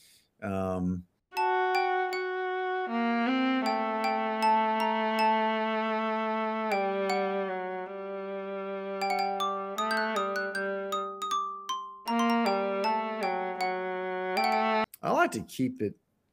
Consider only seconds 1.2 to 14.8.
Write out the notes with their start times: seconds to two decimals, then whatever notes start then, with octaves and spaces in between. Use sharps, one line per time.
1.37 F#4 A5
1.75 G5
2.13 F#4 F#5
2.89 A#3
3.27 C4
3.66 A3 G5
4.04 G5
4.43 A5
4.80 A#5
5.19 A5
6.71 G3 G5
7.10 F#5
7.48 F#3
7.87 G3
9.02 G5
9.10 F#5
9.19 G5
9.40 D6
9.78 A3 D#6
9.91 G6
9.97 F#6
10.16 G3 D#6
10.36 F#6
10.55 G3 G6
10.92 D#6
11.22 D#6
11.31 D6
11.69 C6
12.08 A#3 A#5
12.19 C6
12.30 A#5
12.46 G3 G5
12.84 A3 A5
13.22 F#3 G5
13.60 F#3 F#5
14.37 A3 G5
14.44 F#5
14.52 G5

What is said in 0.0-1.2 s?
Um,